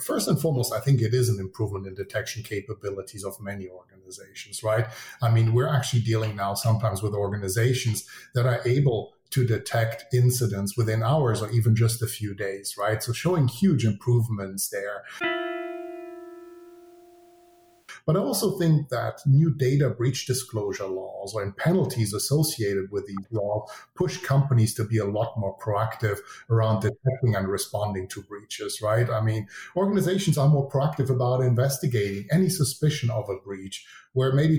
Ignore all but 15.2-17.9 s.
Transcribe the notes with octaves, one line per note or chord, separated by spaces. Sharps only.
E4 F4